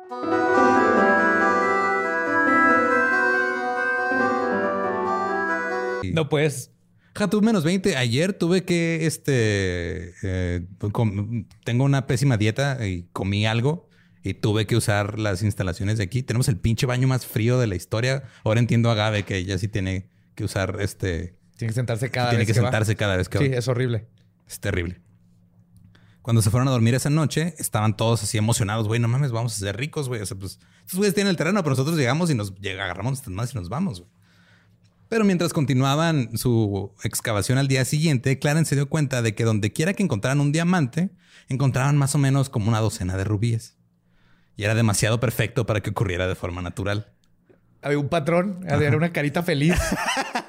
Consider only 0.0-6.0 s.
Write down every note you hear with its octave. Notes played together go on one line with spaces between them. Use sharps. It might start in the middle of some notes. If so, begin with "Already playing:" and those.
Already playing: F#4
B3
E4
F#4 B4
F#4
C4 G4
B3
A3 E4
G3 E4
B4
G4
E5
B4
E4
D4 E4
C4 E5
B3 B4
C5
F#4
F#5
B3
C5
F#4
C4
B3 G4
E4
G3
D5
A3 F#4
G4
E4
B4
F#4